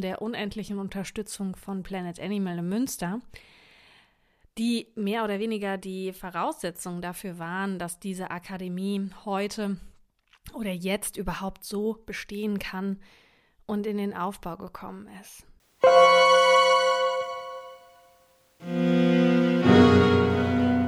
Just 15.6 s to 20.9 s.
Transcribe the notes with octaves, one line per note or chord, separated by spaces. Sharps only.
C5 F5 B5 C#6 F#6
F3 B3
F#1 G2 B2 F#4 G#4 A#4
B3